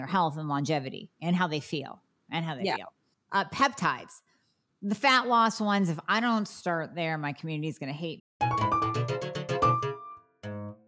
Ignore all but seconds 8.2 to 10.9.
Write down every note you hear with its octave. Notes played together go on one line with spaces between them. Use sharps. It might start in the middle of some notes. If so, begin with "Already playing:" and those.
B2 G#5
C#6
A2
G#2 B5
D6
A2 D6
B2 D3
C#3 F3
D3 F#3
D3 F#3
C#3 F3
B2 D3 D6
C#3
G#2